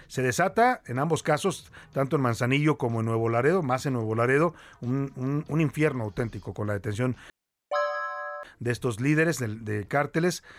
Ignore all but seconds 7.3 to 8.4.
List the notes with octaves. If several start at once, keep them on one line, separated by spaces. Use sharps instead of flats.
D5 F#5 C6 D#6 E6 G#6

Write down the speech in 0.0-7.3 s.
Se desata en ambos casos, tanto en Manzanillo como en Nuevo Laredo, más en Nuevo Laredo, un, infierno auténtico con la detención